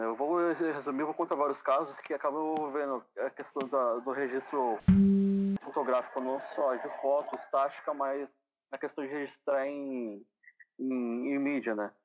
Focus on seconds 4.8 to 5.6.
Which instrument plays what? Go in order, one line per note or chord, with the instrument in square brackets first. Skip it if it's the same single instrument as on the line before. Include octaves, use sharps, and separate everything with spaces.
[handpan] G3